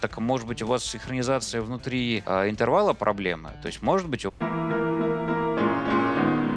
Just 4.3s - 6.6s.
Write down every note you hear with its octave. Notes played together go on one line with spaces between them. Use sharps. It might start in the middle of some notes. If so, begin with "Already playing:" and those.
E3 A#3 E4 A#4
E3 A#3 E4 A#4
A#3 E4 A#4
A#3 E4 A#4
A#2 G#3 C#4
A#2 G#3 C#4
D#3 G#3 B3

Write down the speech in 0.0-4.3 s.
Так, может быть, у вас синхронизация внутри э, интервала проблемы, то есть, может быть, у